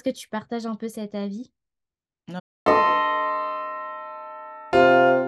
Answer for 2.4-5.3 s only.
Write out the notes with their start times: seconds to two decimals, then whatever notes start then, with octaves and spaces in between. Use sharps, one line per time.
2.66 A4 D#5 C6
4.73 C3 F4